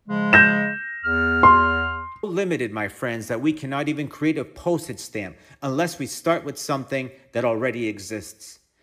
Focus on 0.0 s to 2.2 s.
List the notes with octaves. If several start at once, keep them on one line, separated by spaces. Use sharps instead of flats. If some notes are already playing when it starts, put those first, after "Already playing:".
C#3 F3 G#3
G6 A#6 E7
E2 F6
C6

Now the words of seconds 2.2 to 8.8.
limited, my friends, that we cannot even create a postage stamp unless we start with something that already exists.